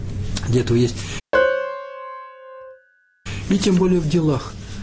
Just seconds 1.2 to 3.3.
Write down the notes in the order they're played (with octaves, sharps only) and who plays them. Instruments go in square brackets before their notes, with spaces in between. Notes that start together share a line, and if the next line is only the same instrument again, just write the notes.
[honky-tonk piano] C5 [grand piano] C#5 F#6 G6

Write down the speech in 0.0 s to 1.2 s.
Где этого есть.